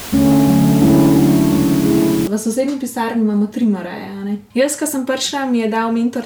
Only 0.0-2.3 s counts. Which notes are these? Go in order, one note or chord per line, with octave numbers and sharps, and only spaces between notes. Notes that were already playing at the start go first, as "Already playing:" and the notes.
D3 A3 C#4
D3 F#3 A3
D3 G#3 C#4 E4
D3 F#3 A3 D4 F#4
C#3 E3 G#3
B2 A3 E4 G#4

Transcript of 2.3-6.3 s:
V sosednji pisarni imamo tri moreje. Jaz, ko sem prišla, mi je dal mentor,